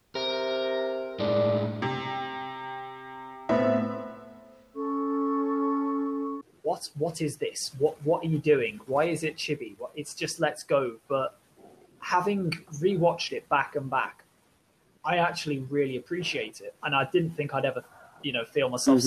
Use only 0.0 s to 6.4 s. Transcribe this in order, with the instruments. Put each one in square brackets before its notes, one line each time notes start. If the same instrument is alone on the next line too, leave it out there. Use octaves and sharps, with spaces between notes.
[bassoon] C3 [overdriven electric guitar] A#4
[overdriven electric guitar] A2 G#3 [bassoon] D4
[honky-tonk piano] C3
[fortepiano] A2 B3 C4 [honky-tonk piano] E5
[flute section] C#4 A4 C#6